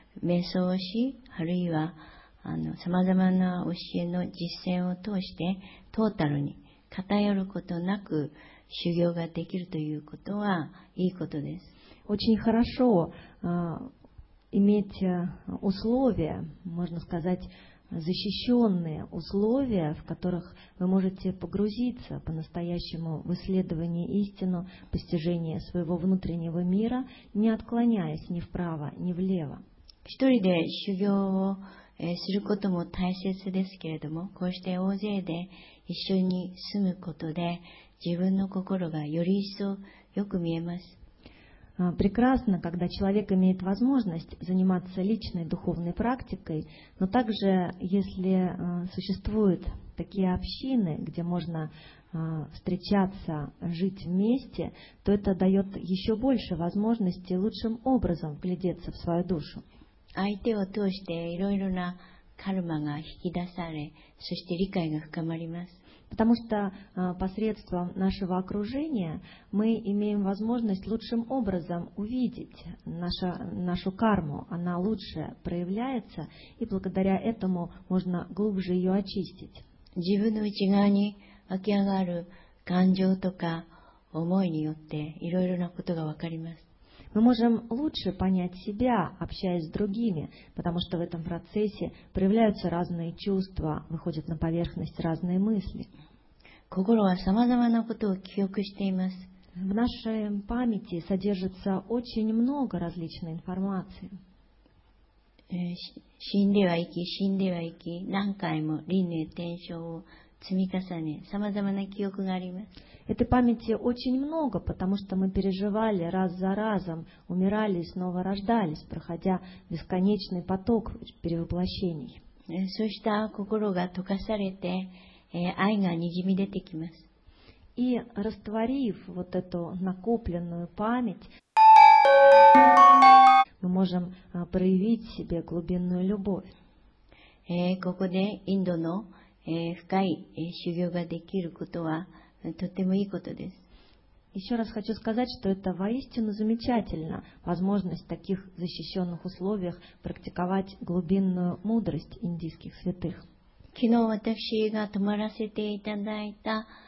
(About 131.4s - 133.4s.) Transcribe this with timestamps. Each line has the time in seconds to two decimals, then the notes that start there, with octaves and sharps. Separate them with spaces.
131.57 A5
131.76 G#5
132.05 C#5
132.32 A5
132.55 C4
132.77 C#6
133.02 G5
133.27 D#6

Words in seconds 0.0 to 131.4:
瞑想をし、あるいはあの様々な教えの実践を通してトータルに偏ることなく修行ができるということはいいことです。Очень хорошо а, иметь а, условия, можно сказать, защищенные условия, в которых вы можете погрузиться по-настоящему в исследование истину, постижение своего внутреннего мира, не отклоняясь ни вправо, ни влево. 一人で修行を、えーすることも大切ですけれども、こうして大勢で一緒に住むことで自分の心がより一層よく見えます。А, Прекрасно, когда человек имеет возможность заниматься личной духовной практикой, но также, если а, существуют такие общины, где можно а, встречаться, жить вместе, то это дает еще больше возможностей лучшим образом вглядеться в свою душу. 相手を通していろいろなカルマが引き出され、そして理解が深まります。Потому что а, посредством нашего окружения мы имеем возможность лучшим образом увидеть наша, нашу карму. Она лучше проявляется, и благодаря этому можно глубже ее очистить. 自分の内側に湧き上がる感情とか思いによっていろいろなことがわかります。Мы можем лучше понять себя, общаясь с другими, потому что в этом процессе проявляются разные чувства, выходят на поверхность разные мысли. 心は様々なことを記憶しています。В нашей памяти содержится очень много различной информации. えーし死んでは生き、死んでは生き、何回も輪廻転生を Этой памяти очень много, потому что мы переживали раз за разом, умирали и снова рождались, проходя бесконечный поток перевоплощений. И растворив вот эту накопленную память,